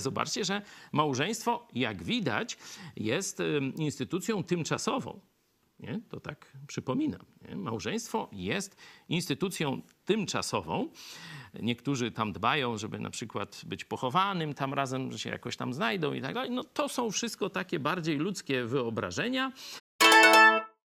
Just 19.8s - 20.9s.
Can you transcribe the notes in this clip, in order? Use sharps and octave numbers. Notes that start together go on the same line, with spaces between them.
A3 E4 A4
A5
F#5
A5